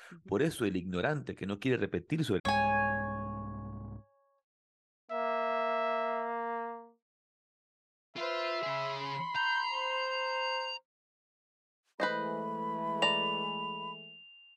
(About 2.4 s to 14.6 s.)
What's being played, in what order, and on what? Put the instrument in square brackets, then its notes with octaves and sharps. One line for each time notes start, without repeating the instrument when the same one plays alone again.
[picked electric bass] C2 G#2 G#3 [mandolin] C#5 G#5
[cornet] A#3 [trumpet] E5
[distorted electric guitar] F4 [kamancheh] B4 C5 [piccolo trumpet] E5
[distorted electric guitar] C#3 G#4 [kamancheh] B5 C6
[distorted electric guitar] A#5 [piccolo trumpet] G6
[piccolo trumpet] C5
[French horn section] E3 G#3 A3 [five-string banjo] B4 C5 D#5 [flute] B5
[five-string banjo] D5 A#5 [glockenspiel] F7